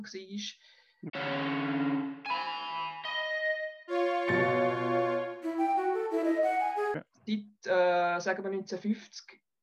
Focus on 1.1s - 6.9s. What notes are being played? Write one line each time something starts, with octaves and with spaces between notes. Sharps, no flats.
D3 C#4
G#5 B5
D#5
F4 C#5
B2 A6 C#7
E4
G5
F#4
A4
E4
D#5
F#5
G#5
G#4